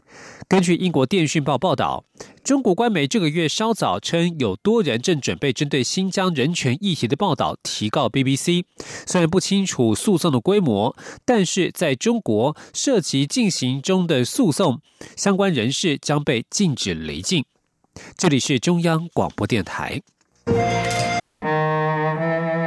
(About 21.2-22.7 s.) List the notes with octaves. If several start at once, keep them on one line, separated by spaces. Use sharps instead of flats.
D#3
E3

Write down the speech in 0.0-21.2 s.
根据英国电讯报报道，中国官媒这个月稍早称，有多人正准备针对新疆人权议题的报道提告 BBC。虽然不清楚诉讼的规模，但是在中国涉及进行中的诉讼，相关人士将被禁止离境。这里是中央广播电台。